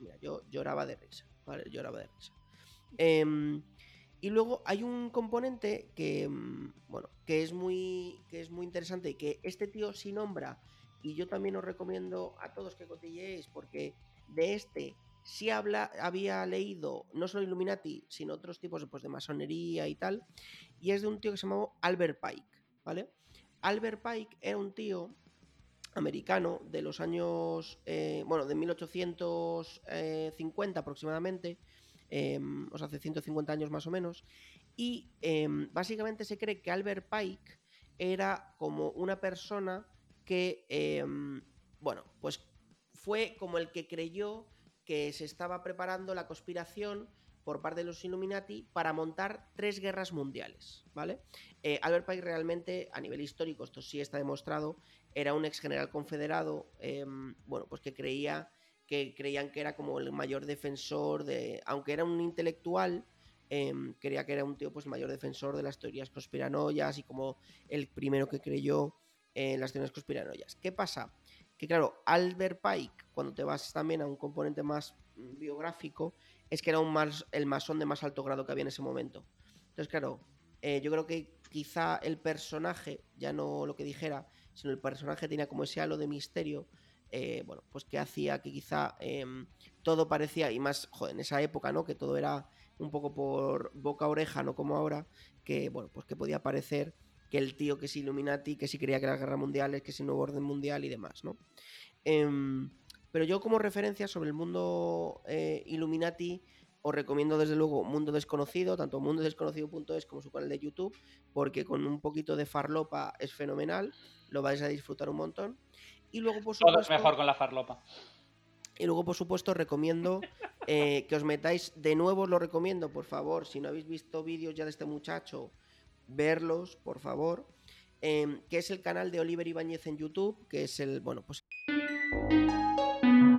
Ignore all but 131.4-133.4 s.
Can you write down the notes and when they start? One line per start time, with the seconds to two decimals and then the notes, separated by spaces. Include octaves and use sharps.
131.52 D#7
131.68 D4
131.88 B6
132.12 G#1
132.31 D#4
132.49 G#5
132.78 C#5
133.03 B3
133.21 C#3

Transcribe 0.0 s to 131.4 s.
Mira, yo lloraba de risa, ¿vale? Lloraba de risa. Em, y luego hay un componente que, em, bueno, que es muy, que es muy interesante, que este tío sí nombra, y yo también os recomiendo a todos que cotilleéis, porque de este sí habla, había leído no solo Illuminati, sino otros tipos pues, de masonería y tal, y es de un tío que se llamaba Albert Pike, ¿vale? Albert Pike era un tío americano de los años, eh, bueno, de 1850 aproximadamente, em, o sea, hace 150 años más o menos, y em, básicamente se cree que Albert Pike era como una persona que, em, bueno, pues fue como el que creyó que se estaba preparando la conspiración por parte de los Illuminati para montar tres guerras mundiales, ¿vale? Eh, Albert Pike realmente, a nivel histórico, esto sí está demostrado, era un ex general confederado, em, bueno, pues que creía que creían que era como el mayor defensor de, aunque era un intelectual, em, creía que era un tío pues mayor defensor de las teorías conspiranoias y como el primero que creyó en las teorías conspiranoias. ¿Qué pasa? Que claro, Albert Pike, cuando te vas también a un componente más mm, biográfico, es que era un el masón de más alto grado que había en ese momento. Entonces, claro, eh, yo creo que quizá el personaje, ya no lo que dijera, sino el personaje tenía como ese halo de misterio, eh, bueno, pues que hacía que quizá em, todo parecía, y más, joder, en esa época, ¿no? Que todo era un poco por boca a oreja, no como ahora, que, bueno, pues que podía parecer que el tío que es Illuminati, que sí creía que era guerra mundial, que es el nuevo orden mundial y demás, ¿no? Pero yo como referencia sobre el mundo eh, Illuminati os recomiendo desde luego Mundo Desconocido, tanto mundodesconocido.es como su canal de YouTube, porque con un poquito de farlopa es fenomenal, lo vais a disfrutar un montón. Y luego, por supuesto, Todo es mejor con la farlopa. Y luego, por supuesto, recomiendo eh, que os metáis, de nuevo os lo recomiendo, por favor, si no habéis visto vídeos ya de este muchacho, verlos, por favor. Em, que es el canal de Oliver Ibáñez en YouTube, que es el, bueno, pues